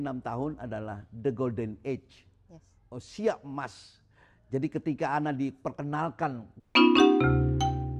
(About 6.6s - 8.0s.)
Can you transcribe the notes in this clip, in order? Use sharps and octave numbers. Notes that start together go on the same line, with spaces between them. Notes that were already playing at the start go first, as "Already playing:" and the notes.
B3 C#4 D#4 F4
C#4 D#4 G4 F#5
D2 C3
G5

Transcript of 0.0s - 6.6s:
6 tahun adalah the golden age Yes. usia emas. Jadi ketika anak diperkenalkan